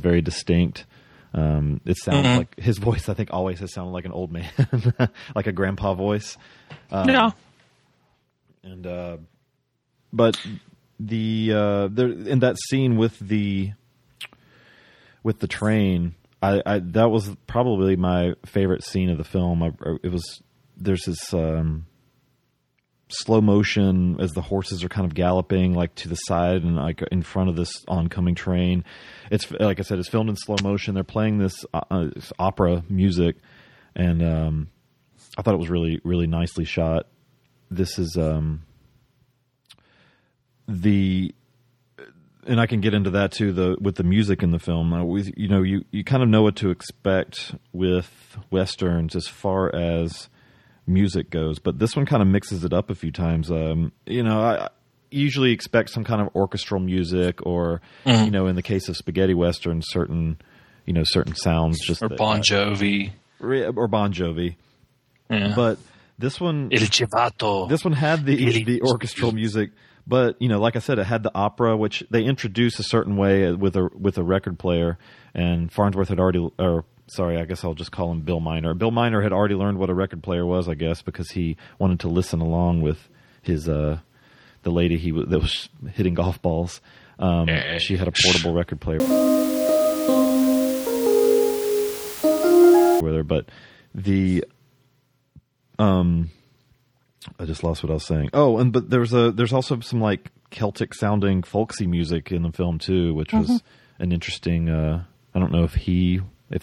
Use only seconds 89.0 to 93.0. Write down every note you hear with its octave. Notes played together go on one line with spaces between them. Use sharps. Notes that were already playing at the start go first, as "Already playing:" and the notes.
Already playing: C4 C5
D#4 D#5
D#4 D#5
C4 C5
A#4
G#4
D#4 D#5
F4 F5
F5
G#5
F5